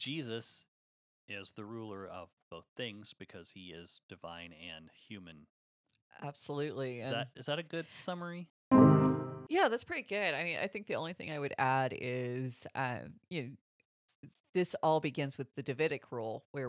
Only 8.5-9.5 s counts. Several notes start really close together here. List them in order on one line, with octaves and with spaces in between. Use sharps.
C4 G#2 C3 D#3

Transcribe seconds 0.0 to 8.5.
Jesus is the ruler of both things because he is divine and human. Absolutely. Is and- that is that a good summary?